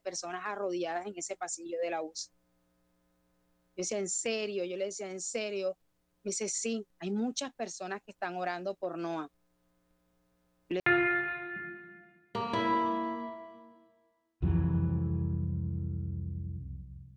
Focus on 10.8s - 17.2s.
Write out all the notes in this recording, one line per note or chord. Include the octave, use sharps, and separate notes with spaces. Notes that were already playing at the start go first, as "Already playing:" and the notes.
F4
A#3
E4
C2 F2 E3 F#3